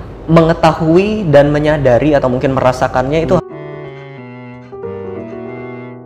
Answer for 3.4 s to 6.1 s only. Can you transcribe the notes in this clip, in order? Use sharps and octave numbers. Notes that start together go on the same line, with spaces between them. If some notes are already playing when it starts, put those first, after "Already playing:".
Already playing: F#4 G4
D3 E4
F#4
F#4
C#3 G4
B2
G4
G2 A#4
G4
F#4
A#2 E4
F#4
B2 G4
F#4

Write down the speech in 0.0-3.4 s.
Mengetahui dan menyadari atau mungkin merasakannya itu hmm.